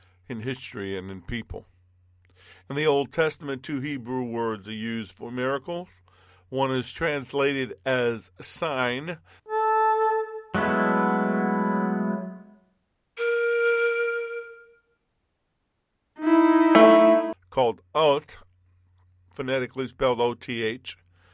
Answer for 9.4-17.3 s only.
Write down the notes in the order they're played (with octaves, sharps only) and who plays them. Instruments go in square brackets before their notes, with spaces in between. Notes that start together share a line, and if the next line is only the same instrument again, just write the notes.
[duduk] A4
[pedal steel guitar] F#3 G#3 A3 B3 E4
[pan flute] A#4
[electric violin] D#4 E4
[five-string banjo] A3